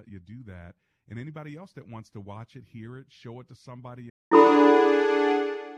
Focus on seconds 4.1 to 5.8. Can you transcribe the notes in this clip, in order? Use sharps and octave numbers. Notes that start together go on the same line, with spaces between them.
D4 E4 G#4 A4 F#5 B5